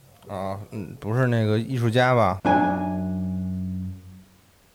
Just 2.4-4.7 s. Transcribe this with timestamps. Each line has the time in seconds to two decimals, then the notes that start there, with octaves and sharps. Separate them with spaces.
2.45 F#2 D4 G#5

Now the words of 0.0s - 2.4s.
啊，嗯，不是那个艺术家吧？